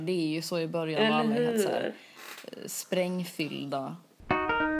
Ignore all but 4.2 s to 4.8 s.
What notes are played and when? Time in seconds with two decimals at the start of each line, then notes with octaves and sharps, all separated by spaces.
4.31 D#4 F#4
4.49 A#4
4.60 D#4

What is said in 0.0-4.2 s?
Det är ju så i början av Eller så här, eh, sprängfyllda